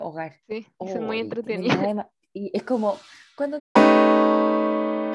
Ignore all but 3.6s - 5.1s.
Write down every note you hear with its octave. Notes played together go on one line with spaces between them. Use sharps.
A3 C#4 D#4 G4 B4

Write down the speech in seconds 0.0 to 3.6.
hogar. Sí, son muy Oh, y es como, cuando